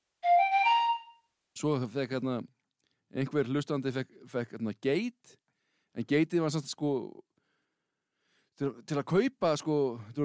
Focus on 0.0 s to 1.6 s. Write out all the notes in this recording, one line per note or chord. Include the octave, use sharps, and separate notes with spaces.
F5
G5
G5
A#5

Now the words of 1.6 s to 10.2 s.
svo fekk hérna einhver hlustandi fekk, fekk hérna geit en geitið var samt sko til, til að kaupa sko, þú